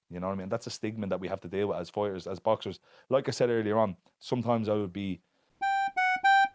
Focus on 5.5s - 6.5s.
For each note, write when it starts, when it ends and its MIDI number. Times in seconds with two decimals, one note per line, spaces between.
5.62 5.87 79
5.97 6.15 78
6.24 6.44 79